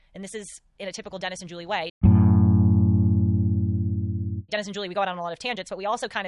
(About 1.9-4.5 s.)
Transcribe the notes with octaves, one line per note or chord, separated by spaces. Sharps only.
F#2 A2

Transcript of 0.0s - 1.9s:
And this is in a typical Dennis and Julie way.